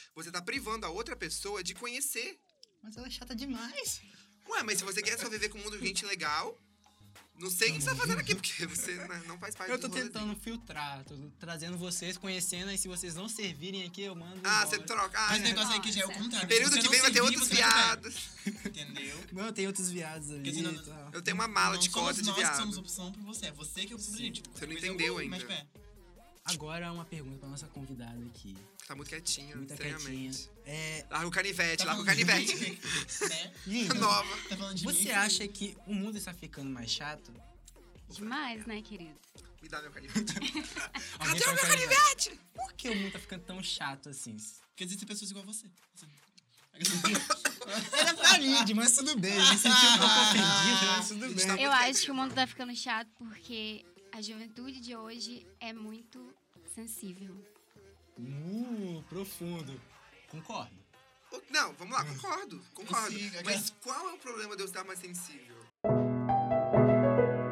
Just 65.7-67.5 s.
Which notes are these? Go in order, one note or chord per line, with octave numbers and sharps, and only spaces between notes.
B2 G#3 E5
G5
E5
B2 G#3 E5
E5
C#5
B4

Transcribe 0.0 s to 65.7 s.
Você tá privando a outra pessoa de conhecer. Mas ela é chata demais. Ué, mas se você quer só viver com um mundo de gente legal, não sei o que você tá fazendo aqui, porque você não faz parte Eu tô rolezinho. tentando filtrar, tô trazendo vocês, conhecendo, e se vocês não servirem aqui, eu mando. Ah, embora. você troca. Ah, Mas o é. negócio aí que já é o contrário. Período que vem não vai ter outros viados. Entendeu? Não, tem outros viados ali Porque senão- tal. Eu tenho uma mala não de cota de nós que viado. somos opção por você. É você que é opção pra gente. Você não entendeu ainda. Agora uma pergunta pra nossa convidada aqui. Tá muito quietinha, Muito quietinha. estranhamente. É, Larga o canivete, Tá larga o canivete. mim? Né? Linda, Nova. Tá falando de mim? você acha que o mundo está ficando mais chato? Demais, né, querido? Me dá meu canivete. Cadê o meu canivete? Por que o mundo tá ficando tão chato assim? Porque existem pessoas igual a você. Era pra Lid, mas tudo bem. Me senti um pouco ofendido, mas tudo bem. tá Eu acho que o mundo tá ficando chato porque a juventude de hoje é muito sensível. Uh, profundo. Concordo. Não, vamos lá, concordo, concordo. Sim, Mas qual é o problema de eu estar mais sensível?